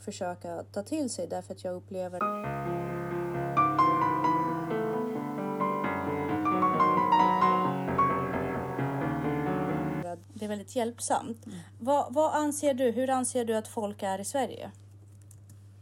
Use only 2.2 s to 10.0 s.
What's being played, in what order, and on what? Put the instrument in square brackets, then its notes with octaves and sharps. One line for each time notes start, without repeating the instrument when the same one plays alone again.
[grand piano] G#3 [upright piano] D#6
[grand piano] C#2
F3
F3
F3
C#2
[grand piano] G#2 [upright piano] D6
[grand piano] E3 [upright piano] C6
[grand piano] G#2 [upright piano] B5
[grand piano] E3 [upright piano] B5
[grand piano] E3
A3
B3
D3
G3
[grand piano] G3 [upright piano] C6
[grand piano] F#2
D3
G#2
[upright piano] D6
[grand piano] F#3
[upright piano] C#6
[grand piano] D#3
[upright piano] C6
[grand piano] D#3 [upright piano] B5
[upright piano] A#5
[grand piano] F#3 [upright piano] B5
[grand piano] F#3 [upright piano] C6
[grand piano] C#3
F1
[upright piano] C#6
[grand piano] F1
F1
F1
C#3
D#2
D3
F#3
D#2